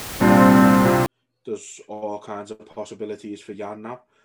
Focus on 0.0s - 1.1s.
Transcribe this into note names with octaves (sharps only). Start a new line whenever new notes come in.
C2 A#2 G3 C4 D4 F4
C3 G3 C4 F4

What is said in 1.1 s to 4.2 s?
there's all kinds of possibilities for Jan now.